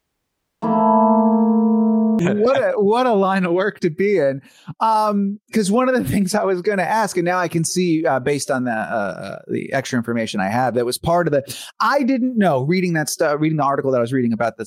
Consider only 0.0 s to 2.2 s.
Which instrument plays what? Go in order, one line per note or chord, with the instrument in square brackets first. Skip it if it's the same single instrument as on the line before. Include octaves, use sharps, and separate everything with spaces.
[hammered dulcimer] A3 A#3 E4